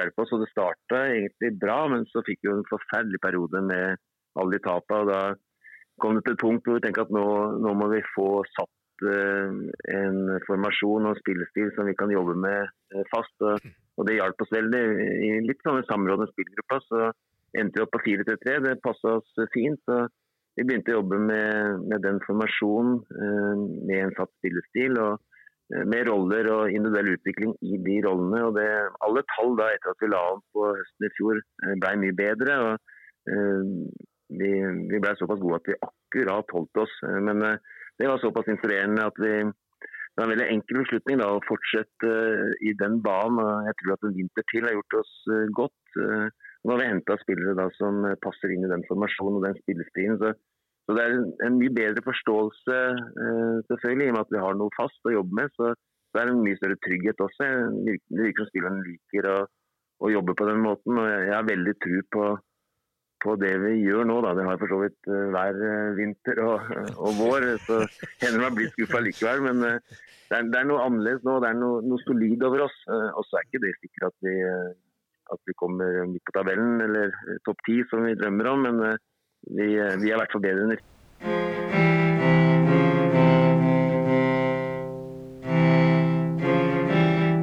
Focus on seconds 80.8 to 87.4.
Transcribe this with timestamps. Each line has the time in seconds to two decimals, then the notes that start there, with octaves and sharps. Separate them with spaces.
81.22 F3 G#3
81.69 E3 G3
82.16 C3 E3
82.63 C#3 F3
83.10 C3 E3
83.57 C3
84.04 C3
85.45 C3 E3
86.39 C#3 F3
86.87 E3 G3